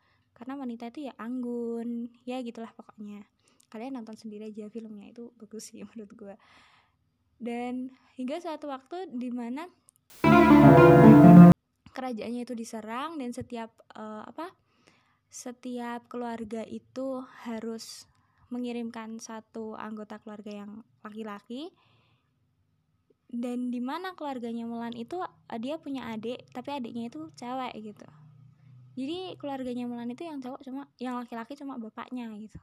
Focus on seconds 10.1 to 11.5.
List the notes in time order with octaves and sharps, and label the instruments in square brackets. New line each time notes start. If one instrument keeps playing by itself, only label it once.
[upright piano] D2 [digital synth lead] E4
[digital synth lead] F4
E4
D4
[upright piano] C#3 E3
[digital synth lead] F4
[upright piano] D3 [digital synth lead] A3
[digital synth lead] F3
F3